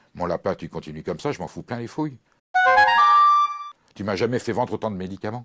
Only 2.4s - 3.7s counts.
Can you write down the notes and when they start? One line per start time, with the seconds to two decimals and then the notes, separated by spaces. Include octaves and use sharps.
2.55 F#5
2.66 C5
2.77 G#5
2.87 A#5
2.98 D6